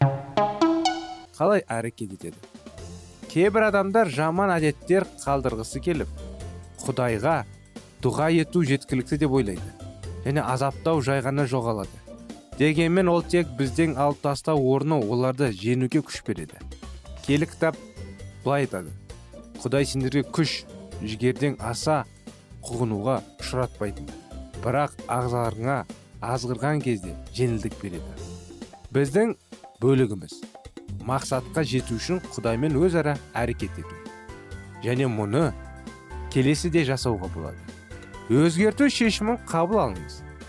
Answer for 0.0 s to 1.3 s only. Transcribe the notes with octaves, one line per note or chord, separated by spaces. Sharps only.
C#3
G#3
E4
F#5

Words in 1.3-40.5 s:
қалай әрекет етеді? Кейбір адамдар жаман әдеттер қалдырғысы келіп құдайға дұға ету жеткілікті деп ойлайды. Және азаптау жай ғана жоғалады. Дегенмен ол тек біздің алып тастау орны оларды жеңуге күш береді. Келі кітап былай айтады. Құдай сендерге күш жігерден аса құғынуға ұшыратпайтын бірақ ағзаларыңа азғырған кезде жеңілдік береді. Біздің бөлігіміз мақсатқа жету үшін құдаймен өзара әрекет ету. Және мұны келесі де жасауға болады. Өзгерту шешімін қабыл алыңыз.